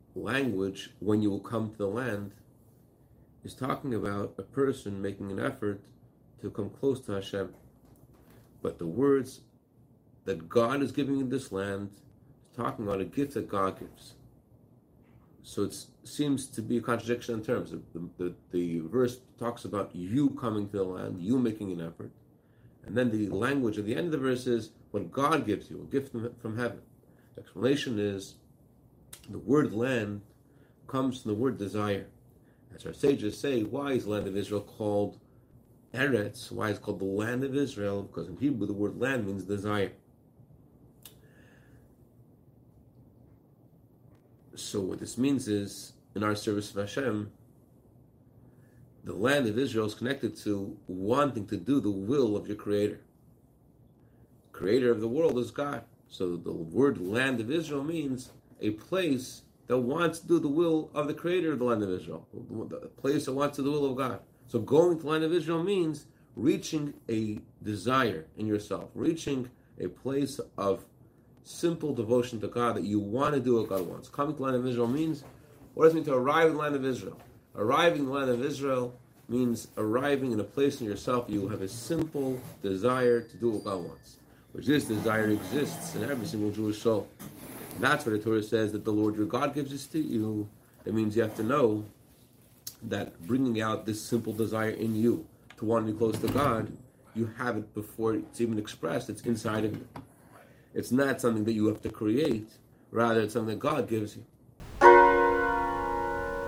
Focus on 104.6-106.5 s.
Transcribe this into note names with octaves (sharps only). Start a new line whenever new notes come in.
C#4 F4 A#4 B4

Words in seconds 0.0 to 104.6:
language when you will come to the land is talking about a person making an effort to come close to Hashem. But the words that God is giving in this land is talking about a gift that God gives. So it seems to be a contradiction in terms. The, the, the verse talks about you coming to the land, you making an effort. And then the language at the end of the verse is what God gives you, a gift from, heaven. The explanation is the word land comes from the word desire. As our sages say, why is the land of Israel called Eretz? Why it's called the land of Israel? Because in Hebrew the word land means desire. So what this means is, in our service of Hashem, the land of Israel is connected to wanting to do the will of your Creator. Creator of the world is God. So the word land of Israel means a place that wants to do the will of the Creator of the land of Israel, a place that wants to do the will of God. So going to land of Israel means reaching a desire in yourself, reaching a place of simple devotion to God that you want to do what God wants. Coming to the land of Israel means what does it mean to arrive in the land of Israel? Arriving in the land of Israel means arriving in a place in yourself you have a simple desire to do what God wants. Which this desire exists in every single Jewish soul. And that's what the Torah says that the Lord your God gives this to you. It means you have to know that bringing out this simple desire in you to want to be close to God, you have it before it's even expressed. It's inside of you. It's not something that you have to create, rather, it's something that God gives you.